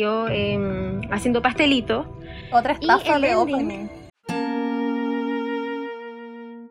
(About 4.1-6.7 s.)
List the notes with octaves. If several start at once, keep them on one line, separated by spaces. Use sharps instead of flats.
A#3 C#4 A#4 A5